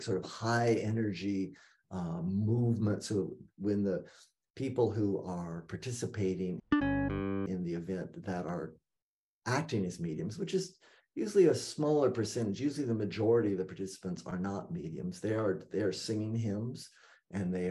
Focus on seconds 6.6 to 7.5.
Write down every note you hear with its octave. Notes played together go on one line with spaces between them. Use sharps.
D4
G1 C#4
G2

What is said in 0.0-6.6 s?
sort of high energy uh, movement so when the people who are participating